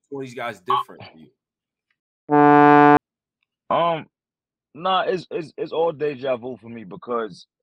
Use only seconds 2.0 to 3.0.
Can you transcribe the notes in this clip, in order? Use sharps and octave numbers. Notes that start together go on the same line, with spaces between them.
D3